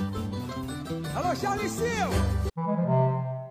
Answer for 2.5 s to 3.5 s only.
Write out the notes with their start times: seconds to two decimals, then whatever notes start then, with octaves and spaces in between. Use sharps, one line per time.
2.57 E3
2.67 G#3
2.77 F3
2.86 C3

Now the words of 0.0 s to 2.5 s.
Alô, Charlicinho!